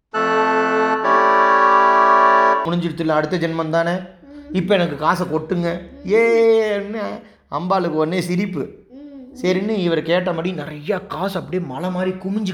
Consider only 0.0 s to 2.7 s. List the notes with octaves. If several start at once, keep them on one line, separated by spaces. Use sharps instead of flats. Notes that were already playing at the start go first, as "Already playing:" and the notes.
F2 A3 A4 A5 F#6
A3 C#4 E4 G4 C#5 D5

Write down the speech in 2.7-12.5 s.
முடிஞ்சிடுத்துல அடுத்த ஜென்மம் தானே? இப்போ எனக்கு காசை கொட்டுங்க. ஏன்னு அம்பாளுக்கு உடனே சிரிப்பு. சரின்னு இவர் கேட்டபடி நிறையா காசு அப்படியே மலை மாதிரி குமிஞ்சு